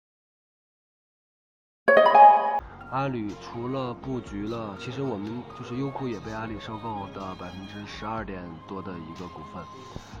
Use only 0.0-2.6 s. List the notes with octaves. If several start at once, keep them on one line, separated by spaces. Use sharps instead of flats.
C#5
D#5
B5
G#5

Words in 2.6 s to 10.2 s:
阿里除了布局了，其实我们就是优酷也被阿里收购的百分之十二点多的一个股份。